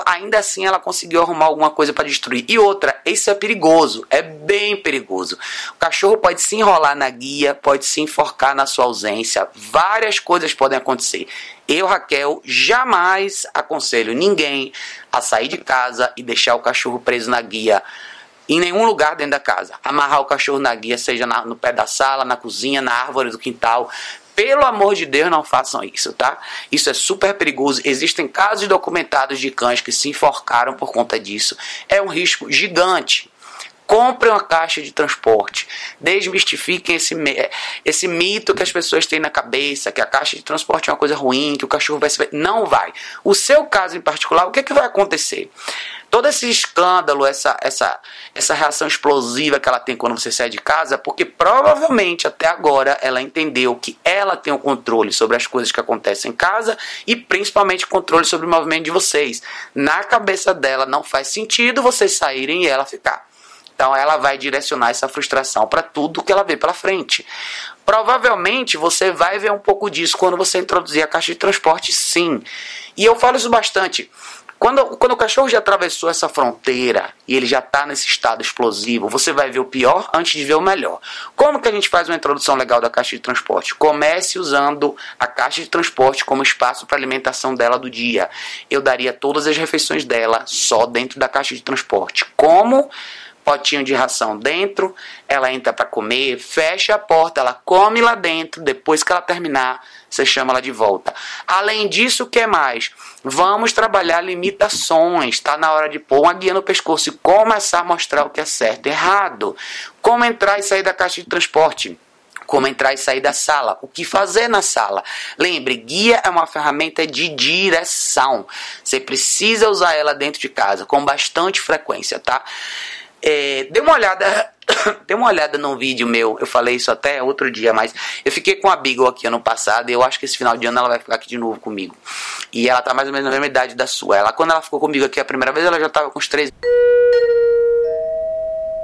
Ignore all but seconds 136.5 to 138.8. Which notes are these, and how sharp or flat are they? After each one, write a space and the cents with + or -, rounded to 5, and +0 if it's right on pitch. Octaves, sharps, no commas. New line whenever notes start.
B4 -30
A#4 +15
E5 -45